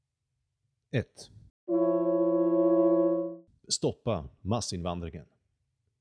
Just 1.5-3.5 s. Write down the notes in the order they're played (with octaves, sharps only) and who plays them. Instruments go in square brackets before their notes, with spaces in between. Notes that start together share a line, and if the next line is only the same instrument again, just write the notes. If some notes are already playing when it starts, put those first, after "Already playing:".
[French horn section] F3 E4 C#5